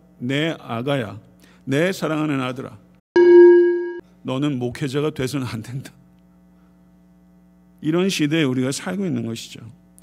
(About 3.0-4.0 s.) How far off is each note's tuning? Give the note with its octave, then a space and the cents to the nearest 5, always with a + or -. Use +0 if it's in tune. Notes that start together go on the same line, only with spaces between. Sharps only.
F4 +5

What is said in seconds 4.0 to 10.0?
너는 목회자가 돼서는 안 된다. 이런 시대에 우리가 살고 있는 것이죠.